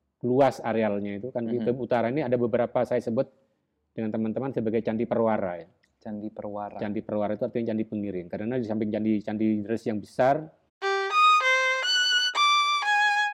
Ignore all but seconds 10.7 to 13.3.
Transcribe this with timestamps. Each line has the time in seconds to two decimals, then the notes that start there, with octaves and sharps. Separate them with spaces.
10.82 G4
11.13 D#6
11.43 C5
11.85 F#6
12.36 D6
12.84 G#5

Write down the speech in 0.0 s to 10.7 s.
luas arealnya itu kan di Mhm. utara ini ada beberapa saya sebut dengan teman-teman sebagai candi perwara ya. Candi Perwara. Candi Perwara itu artinya candi pengiring. Karena di samping candi candi Deres yang besar,